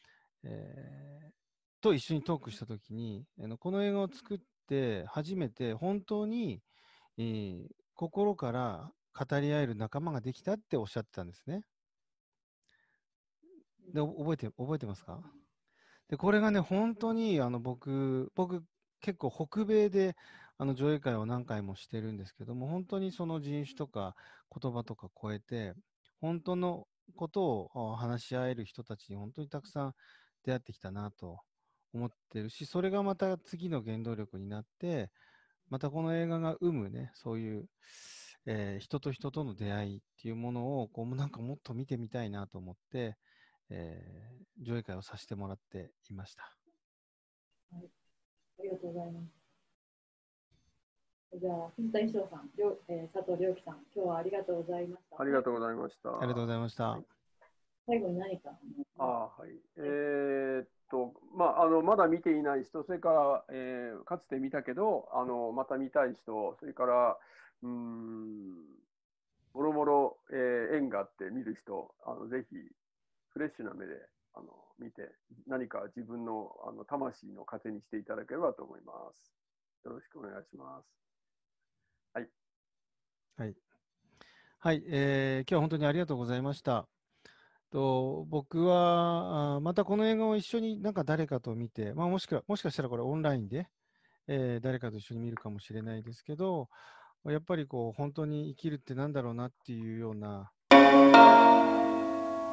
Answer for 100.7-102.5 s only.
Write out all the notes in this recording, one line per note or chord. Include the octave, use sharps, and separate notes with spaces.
C#3 C#4
A#3 E4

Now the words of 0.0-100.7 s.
えーと一緒にトークしたときに、あのこの映画を作って初めて本当に、えー心から語り合える仲間ができたっておっしゃってたんですね。で、覚えて、覚えてますか？で、これがね、本当にあの僕、僕、結構北米であの上映会を何回もしてるんですけども、本当にその人種とか言葉とか超えて、本当のことを話し合える人たちに本当にたくさん出会ってきたなと思ってるし、それがまた次の原動力になって、またこの映画が生むね、そういう、えー人と人との出会いっていうものを、こうなんかもっと見てみたいなと思って、えー上映会をさせてもらっていました。はいありがとうございます。じゃあ、藤田一生さん、りょうえー佐藤亮樹さん、今日はありがとうございました。ありがとうございました。ありがとうございました。最後に何か、あーはい。えーっと、まあ、あの、まだ見ていない人、それから、えーかつて見たけど、あの、また見たい人、それから、うーん、もろもろ、えー縁があって見る人、あの、ぜひ、フレッシュな目で、あの、見て、何か自分の、あの、魂の糧にしていただければと思います。よろしくお願いします。はい。はい、えー今日は本当にありがとうございました。と僕はあまたこの映画を一緒になんか誰かと見て、まあ、もしかもしかしたらこれオンラインで、えー誰かと一緒に見るかもしれないですけど、やっぱりこう本当に生きるってなんだろうなっていうような、